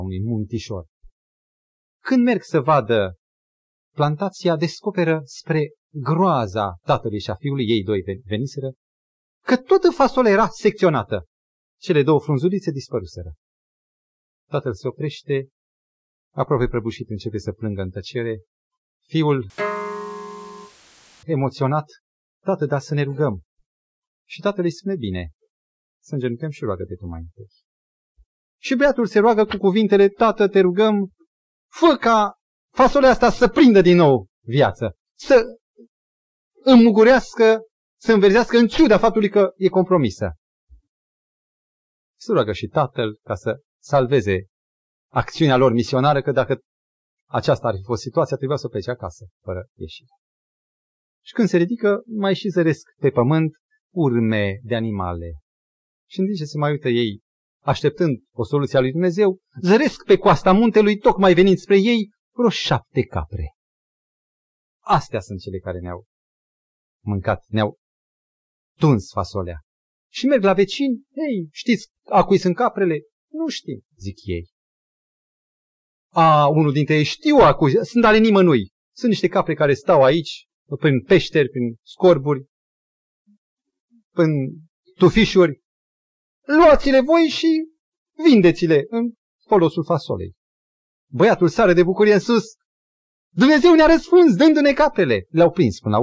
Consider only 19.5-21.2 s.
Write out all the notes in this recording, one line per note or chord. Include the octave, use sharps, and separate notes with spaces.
F#3 G#3